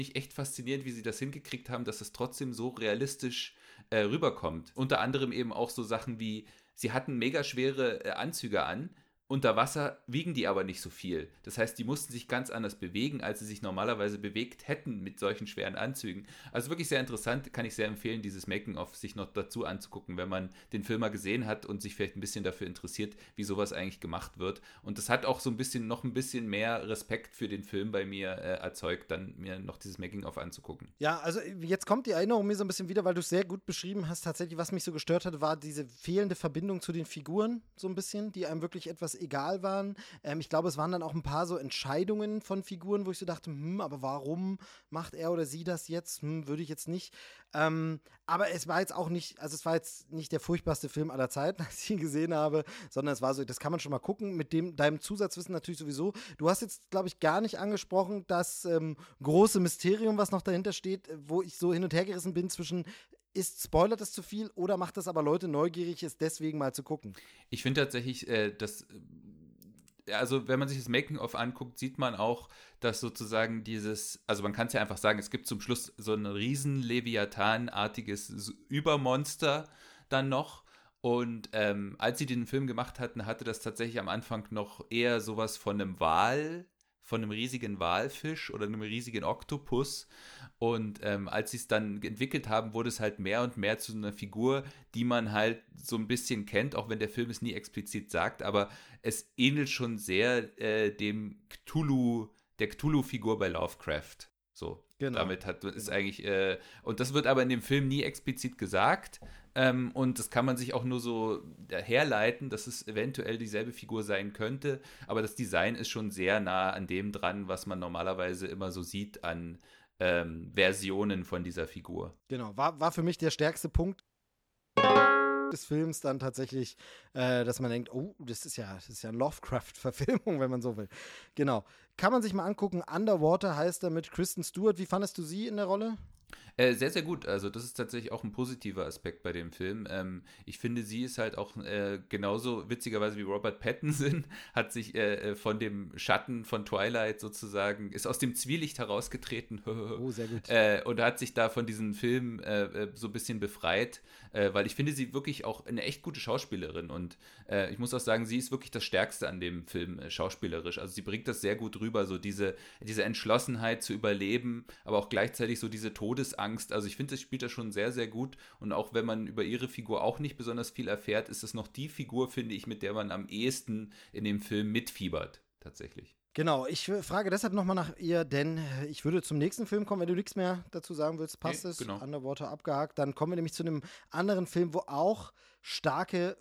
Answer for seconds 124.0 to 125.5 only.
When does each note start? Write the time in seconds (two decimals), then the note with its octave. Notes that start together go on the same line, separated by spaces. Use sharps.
124.77 C#5
124.83 C4
124.89 G#4
124.96 C#4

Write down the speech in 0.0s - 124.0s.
ich echt faszinierend, wie sie das hingekriegt haben, dass es trotzdem so realistisch äh, rüberkommt. Unter anderem eben auch so Sachen wie, sie hatten mega schwere äh, Anzüge an, unter Wasser wiegen die aber nicht so viel. Das heißt, die mussten sich ganz anders bewegen, als sie sich normalerweise bewegt hätten mit solchen schweren Anzügen. Also wirklich sehr interessant, kann ich sehr empfehlen, dieses Making-of sich noch dazu anzugucken, wenn man den Film mal gesehen hat und sich vielleicht ein bisschen dafür interessiert, wie sowas eigentlich gemacht wird. Und das hat auch so ein bisschen, noch ein bisschen mehr Respekt für den Film bei mir äh, erzeugt, dann mir noch dieses Making-of anzugucken. Ja, also jetzt kommt die Erinnerung mir so ein bisschen wieder, weil du es sehr gut beschrieben hast. Tatsächlich, was mich so gestört hat, war diese fehlende Verbindung zu den Figuren, so ein bisschen, die einem wirklich etwas egal waren. Ähm, ich glaube, es waren dann auch ein paar so Entscheidungen von Figuren, wo ich so dachte, hm, aber warum macht er oder sie das jetzt? Hm, würde ich jetzt nicht. Ähm, aber es war jetzt auch nicht, also es war jetzt nicht der furchtbarste Film aller Zeiten, als ich ihn gesehen habe, sondern es war so, das kann man schon mal gucken, mit dem, deinem Zusatzwissen natürlich sowieso. Du hast jetzt, glaube ich, gar nicht angesprochen, das ähm, große Mysterium, was noch dahinter steht, wo ich so hin und her gerissen bin zwischen ist, spoilert das zu viel oder macht das aber Leute neugierig, es deswegen mal zu gucken? Ich finde tatsächlich, äh, dass äh, also wenn man sich das Making-of anguckt, sieht man auch, dass sozusagen dieses, also man kann es ja einfach sagen, es gibt zum Schluss so ein riesen Leviathan-artiges Übermonster dann noch. Und ähm, als sie den Film gemacht hatten, hatte das tatsächlich am Anfang noch eher sowas von einem Wal von einem riesigen Walfisch oder einem riesigen Oktopus. Und ähm, als sie es dann entwickelt haben, wurde es halt mehr und mehr zu einer Figur, die man halt so ein bisschen kennt, auch wenn der Film es nie explizit sagt, aber es ähnelt schon sehr äh, dem Cthulhu, der Cthulhu-Figur bei Lovecraft. So, Genau. Damit hat ist eigentlich äh, und das wird aber in dem Film nie explizit gesagt ähm, und das kann man sich auch nur so herleiten, dass es eventuell dieselbe Figur sein könnte, aber das Design ist schon sehr nah an dem dran, was man normalerweise immer so sieht an ähm, Versionen von dieser Figur. Genau, war, war für mich der stärkste Punkt